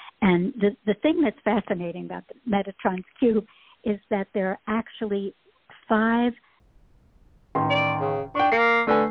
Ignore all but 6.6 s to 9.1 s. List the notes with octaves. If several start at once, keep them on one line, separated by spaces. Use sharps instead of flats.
A1 D#3 C6
D5
C#3
D4 G5 C#6
A#3 C7
D3 A3 B4 G#5